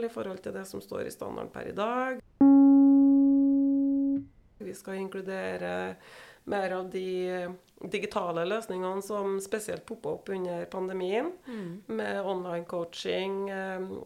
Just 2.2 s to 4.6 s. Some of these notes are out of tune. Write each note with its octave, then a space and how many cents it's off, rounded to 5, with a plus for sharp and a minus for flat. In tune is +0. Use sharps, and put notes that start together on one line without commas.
C#4 -5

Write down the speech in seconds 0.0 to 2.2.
i forhold til det som står i standarden per i dag.